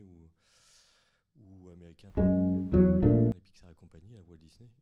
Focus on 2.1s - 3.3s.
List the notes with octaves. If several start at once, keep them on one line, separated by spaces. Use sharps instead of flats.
F#2 G#3
E2 F#3
A#1 A#2 A3 D4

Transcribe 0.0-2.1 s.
ou, ou américains,